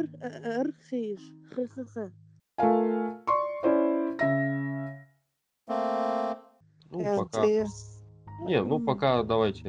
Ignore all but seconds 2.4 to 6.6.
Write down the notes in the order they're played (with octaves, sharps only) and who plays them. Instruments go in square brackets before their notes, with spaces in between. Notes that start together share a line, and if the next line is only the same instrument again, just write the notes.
[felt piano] A3 F4 A#4 F5 G#5
D5 C6 C#6
C#4 E4 C5 D5
C#3 E5 A#6
[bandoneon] A3 A#3 C4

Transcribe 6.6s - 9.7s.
Ну, пока. Не, ну пока давайте